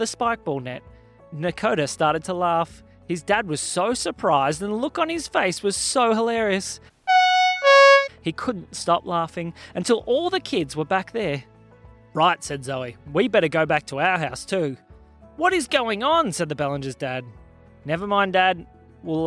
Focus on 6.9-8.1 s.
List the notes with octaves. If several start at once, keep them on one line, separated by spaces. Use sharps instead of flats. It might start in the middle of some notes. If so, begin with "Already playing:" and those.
F#5
C#5